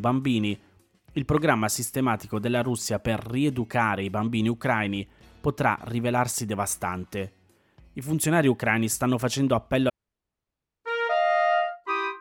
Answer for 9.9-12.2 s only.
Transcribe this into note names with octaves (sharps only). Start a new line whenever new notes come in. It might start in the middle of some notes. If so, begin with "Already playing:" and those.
A#4
D#5 F5
E4 G4 G5 B5 C6 D#6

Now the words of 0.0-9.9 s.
i bambini, il programma sistematico della Russia per rieducare i bambini ucraini potrà rivelarsi devastante. I funzionari ucraini stanno facendo appello